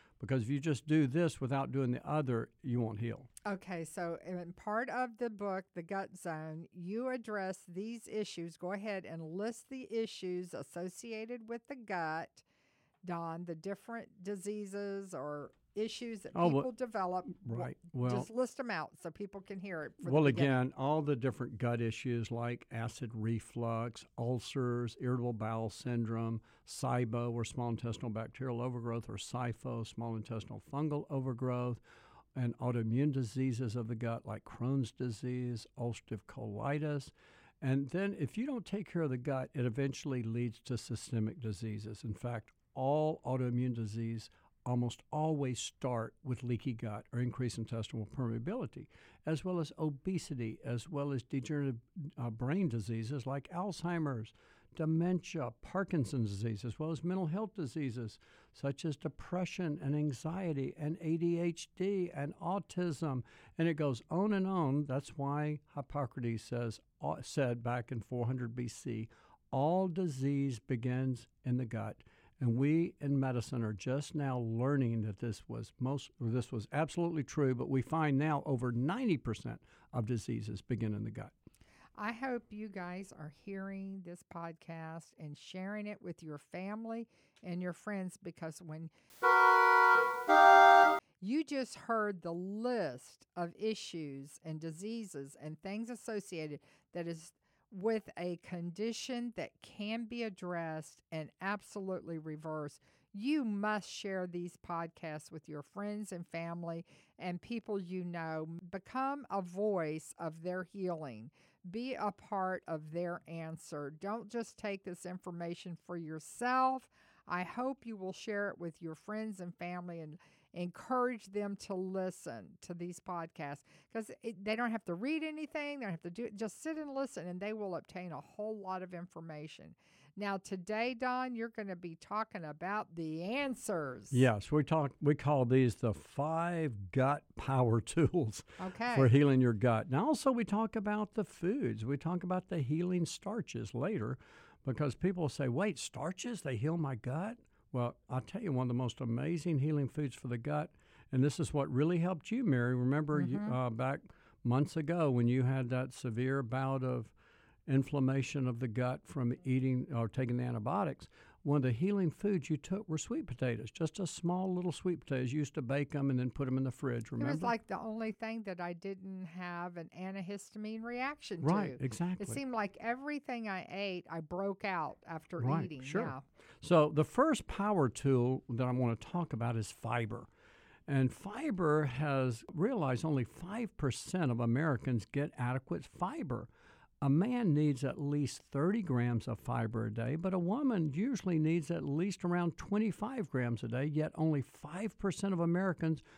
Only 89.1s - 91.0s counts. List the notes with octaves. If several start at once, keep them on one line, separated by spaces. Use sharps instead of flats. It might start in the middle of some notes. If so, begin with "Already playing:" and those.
F#4 A#4 B4
D#4 G4 F5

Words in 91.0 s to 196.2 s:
you just heard the list of issues and diseases and things associated that is with a condition that can be addressed and absolutely reversed, you must share these podcasts with your friends and family and people you know. Become a voice of their healing. Be a part of their answer. Don't just take this information for yourself. I hope you will share it with your friends and family and encourage them to listen to these podcasts because they don't have to read anything. They don't have to do it. Just sit and listen, and they will obtain a whole lot of information. Now, today, Don, you're going to be talking about the answers. Yes, we talk we call these the five gut power tools Okay. for healing your gut. Now also we talk about the foods. We talk about the healing starches later because people say, "Wait, starches they heal my gut?" Well, I'll tell you one of the most amazing healing foods for the gut, and this is what really helped you, Mary. Remember you, uh, back months ago when you had that severe bout of inflammation of the gut from eating or taking the antibiotics. One of the healing foods you took were sweet potatoes, just a small little sweet potatoes. You used to bake them and then put them in the fridge. remember? It was like the only thing that I didn't have an antihistamine reaction Right, to. exactly. It seemed like everything I ate, I broke out after Right, eating. sure. Yeah. So the first power tool that I want to talk about is fiber. And fiber has realized only 5% of Americans get adequate fiber. A man needs at least 30 grams of fiber a day, but a woman usually needs at least around 25 grams a day, yet only 5% of Americans